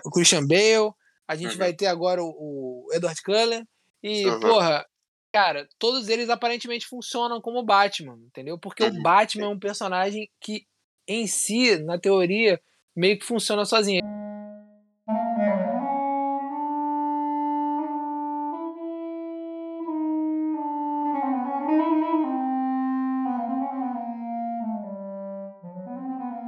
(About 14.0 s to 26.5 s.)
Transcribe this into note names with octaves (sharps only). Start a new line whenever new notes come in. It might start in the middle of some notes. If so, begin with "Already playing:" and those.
Already playing: G#3
A3
A#3
A#3
G#3
G3
F#3
A#3
B3
C#4
C#4
D4
D#4
D4
E4
E4
E4
D#4
D4
D4
C#4
C4
B3
C#4
D4
D#4
E4
D#4
E4
D#4
C4
B3
A#3
C4
C#4
C4
B3
A#3
A3
G#3
G3
F3
F#3
B3
C4
C4
B3
A#3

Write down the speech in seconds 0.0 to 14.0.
O Christian Bale. A gente uhum. vai ter agora o, o Edward Cullen. E, uhum. porra, cara, todos eles aparentemente funcionam como Batman, entendeu? Porque uhum. o Batman é um personagem que, em si, na teoria, meio que funciona sozinho.